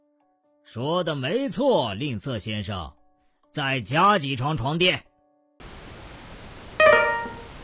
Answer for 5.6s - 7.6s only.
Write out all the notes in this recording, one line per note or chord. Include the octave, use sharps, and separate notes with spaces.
D#5
D5
A#4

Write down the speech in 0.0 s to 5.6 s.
说的没错，吝啬先生，再加几床床垫。